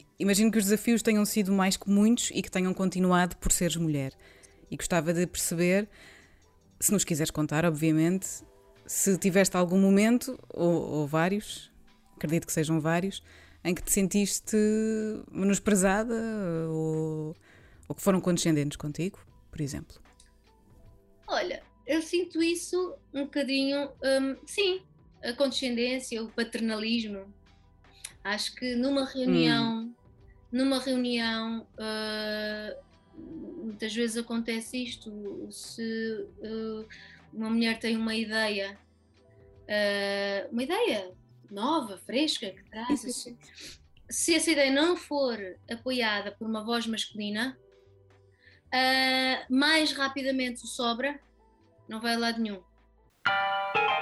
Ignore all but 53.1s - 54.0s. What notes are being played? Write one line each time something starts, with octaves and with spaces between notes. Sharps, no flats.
D5 G5 B5 F6
A4 A#4 G#5
D#5 F5 G5 A5 C6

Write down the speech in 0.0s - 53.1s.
imagino que os desafios tenham sido mais que muitos e que tenham continuado por seres mulher. E gostava de perceber, se nos quiseres contar, obviamente, se tiveste algum momento, ou, ou vários, acredito que sejam vários, em que te sentiste menosprezada ou, ou que foram condescendentes contigo, por exemplo. Olha, eu sinto isso um bocadinho, um, sim, a condescendência, o paternalismo. Acho que numa reunião, hum. numa reunião, uh, muitas vezes acontece isto. Se uh, uma mulher tem uma ideia, uh, uma ideia nova, fresca, que traz. Assim, se essa ideia não for apoiada por uma voz masculina, mais rapidamente sobra não vai a lado nenhum.